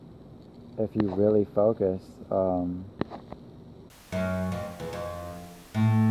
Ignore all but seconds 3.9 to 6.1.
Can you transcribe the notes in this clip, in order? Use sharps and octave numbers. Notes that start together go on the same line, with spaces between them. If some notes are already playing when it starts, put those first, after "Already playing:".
F#2
F2
E2
F2
A2